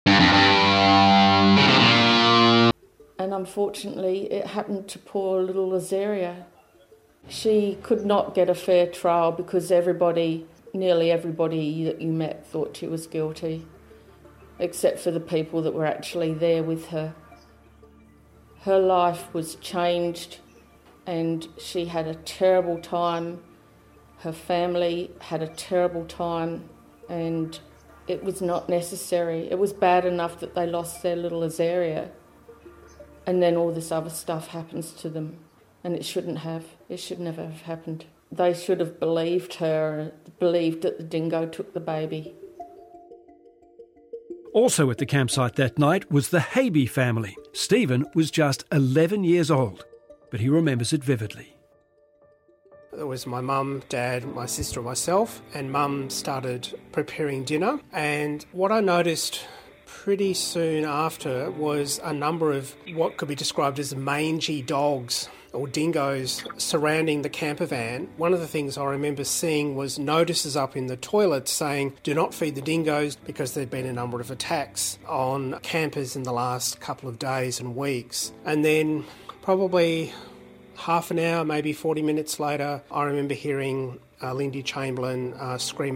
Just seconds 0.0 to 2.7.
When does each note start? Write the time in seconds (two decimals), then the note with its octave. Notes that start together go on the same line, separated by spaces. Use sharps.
0.07 G2
0.19 F2
0.32 G2
1.57 C#3
1.68 C3
1.79 A#2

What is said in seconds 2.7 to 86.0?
And unfortunately, it happened to poor little Azaria. She could not get a fair trial because everybody nearly everybody that you met thought she was guilty, except for the people that were actually there with her. Her life was changed and she had a terrible time. Her family had a terrible time and it was not necessary. It was bad enough that they lost their little Azaria and then all this other stuff happens to them and it shouldn't have. It should never have happened. They should have believed her, believed that the dingo took the baby. Also at the campsite that night was the Haby family. Stephen was just 11 years old, but he remembers it vividly. It was my mum, dad, my sister, and myself, and mum started preparing dinner. And what I noticed pretty soon after was a number of what could be described as mangy dogs or dingoes surrounding the camper van. One of the things I remember seeing was notices up in the toilet saying, do not feed the dingoes because there'd been a number of attacks on campers in the last couple of days and weeks. And then probably half an hour, maybe 40 minutes later, I remember hearing uh, Lindy Chamberlain uh, scream